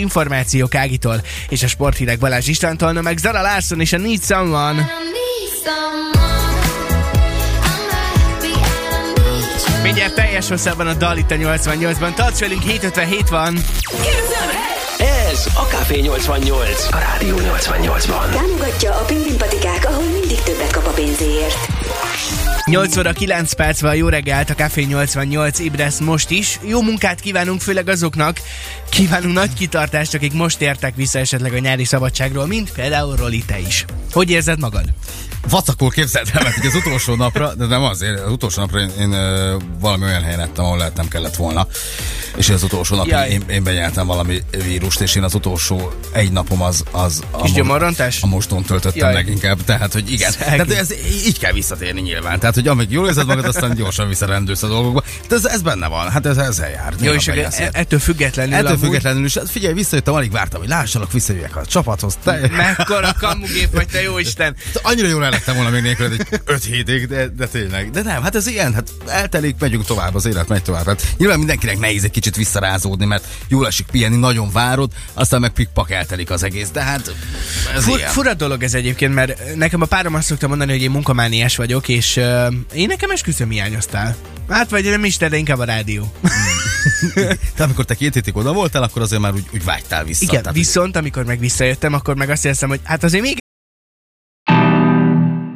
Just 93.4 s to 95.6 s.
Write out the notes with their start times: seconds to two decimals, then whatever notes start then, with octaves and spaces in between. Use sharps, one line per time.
94.48 B2 E3 G3 D#4 A5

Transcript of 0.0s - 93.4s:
információk Ágitól és a sporthírek Balázs Istvántól, na meg Zara Larson és a Need Someone. Mindjárt teljes hosszában a dal itt a 88-ban. Tarts velünk, 757 van. Ez a Café 88. A Rádió 88-ban. Támogatja a Pingvin patikák, ahol mindig többet kap a pénzéért. 8 óra 9 perc van, jó reggelt, a Café 88 ébresz most is. Jó munkát kívánunk főleg azoknak, kívánunk nagy kitartást, akik most értek vissza esetleg a nyári szabadságról, mint például Roli, te is. Hogy érzed magad? Vacakul képzeld el, mert hogy az utolsó napra, de nem azért, az utolsó napra én, én valami olyan helyen ettem, ahol lehet nem kellett volna. És az utolsó napig Jaj. én, én benyeltem valami vírust, és én az utolsó egy napom az... az a Kis mo- gyomorrontás? A moston töltöttem Jaj. leginkább, tehát hogy igen. Szegény. Tehát ez így kell visszatérni nyilván. Tehát, hogy amíg jól érzed magad, aztán gyorsan visszarendülsz a dolgokba. De ez, ez benne van, hát ez ezzel jár. Jó, és e- ettől függetlenül Ettől amúgy függetlenül is, hát figyelj, visszajöttem, alig vártam, hogy lássalak, visszajöjjek a csapathoz. Te, Mekkora kamugép vagy te, jó Isten! Annyira jól el lettem volna még nélkül egy öt hétig, de, de tényleg. De nem, hát ez ilyen, hát eltelik, megyünk tovább, az élet megy tovább. Hát nyilván mindenkinek nehéz egy kicsit visszarázódni, mert jól esik pihenni, nagyon várod, aztán meg pikpak eltelik az egész, de hát ez Fur, ilyen. fura dolog ez egyébként, mert nekem a párom azt szokta mondani, hogy én munkamániás vagyok, és uh, én nekem esküszöm hiányoztál. Hát vagy nem is te, de inkább a rádió. De amikor te két hétig oda voltál, akkor azért már úgy, úgy vágytál vissza. Igen, Tehát, viszont amikor meg visszajöttem, akkor meg azt érzem, hogy hát azért még